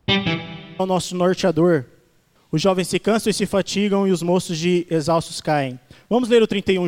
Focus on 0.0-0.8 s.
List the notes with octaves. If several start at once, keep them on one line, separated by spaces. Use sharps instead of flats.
G3
E3